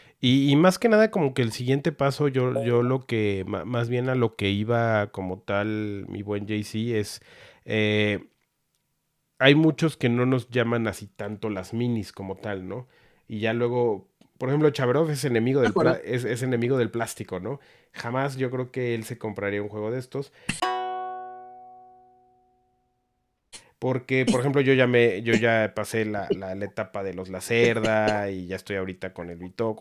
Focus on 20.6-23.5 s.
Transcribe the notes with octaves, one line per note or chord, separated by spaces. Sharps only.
B2 F#4 B5